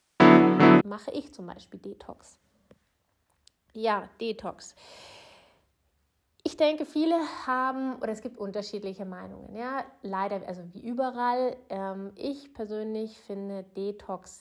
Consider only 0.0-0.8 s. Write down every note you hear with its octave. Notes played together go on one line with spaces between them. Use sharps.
D3 F#3 B3 E4
D3 F#3 B3 E4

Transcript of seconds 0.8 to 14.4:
mache ich zum Beispiel Detox. Ja, Detox. Ich denke, viele haben, oder es gibt unterschiedliche Meinungen, ja, leider, also wie überall. Ähm, ich persönlich finde Detox